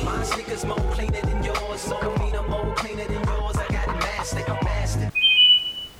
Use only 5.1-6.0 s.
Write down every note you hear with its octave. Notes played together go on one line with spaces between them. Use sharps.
D#7
G7
D#7
F#7